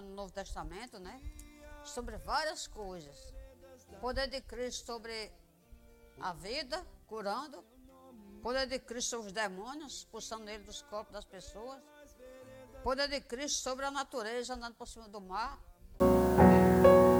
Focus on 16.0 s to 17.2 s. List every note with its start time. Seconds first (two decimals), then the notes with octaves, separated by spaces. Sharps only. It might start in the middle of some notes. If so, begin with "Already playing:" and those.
Already playing: C#2 B2 F#3 C#5
16.38 E2 B2 F#3
16.84 C#5